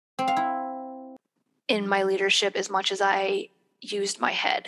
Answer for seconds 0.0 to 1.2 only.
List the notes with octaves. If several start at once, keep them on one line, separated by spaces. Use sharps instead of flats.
C4
F5
E4